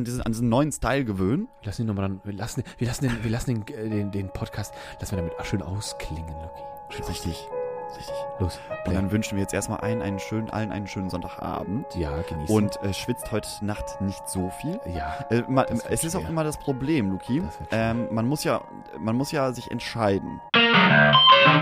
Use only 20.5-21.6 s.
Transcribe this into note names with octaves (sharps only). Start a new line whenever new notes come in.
A#3
F#3 G#3
D2
C6
C#5 C6
D3 D#3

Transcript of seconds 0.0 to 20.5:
diesen, an diesen neuen Style gewöhnen. Wir lassen ihn nochmal dann, wir lassen, wir lassen den, wir lassen den, äh, den, den Podcast, lassen wir damit schön ausklingen, Lucky. Schön Richtig, richtig. Los. Und dann wünschen wir jetzt erstmal allen einen schönen, allen einen schönen Sonntagabend. Ja, genießen. Und äh, schwitzt heute Nacht nicht so viel. ja, Äh, ma, Das wird es ist auch schwer. immer das Problem, Luki. Schwer. Ähm, man muss ja, man muss ja sich entscheiden,